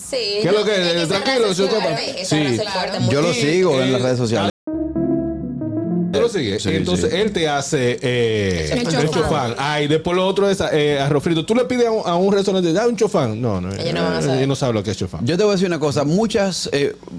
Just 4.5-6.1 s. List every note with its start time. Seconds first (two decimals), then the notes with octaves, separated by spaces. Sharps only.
4.67 D#4
4.73 C#2 E4
4.96 C#3 F#3 A3 C4 E4
5.04 F4
5.11 E4
5.18 C#2
5.39 C#3 F#3 B3
5.61 A2 D#4
5.77 E4
5.84 F3 A3
5.91 F4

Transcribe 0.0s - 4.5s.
Sí, ¿Qué es lo que es es? Tranquilo, fuerte, Yo lo Y sigo en las redes sociales.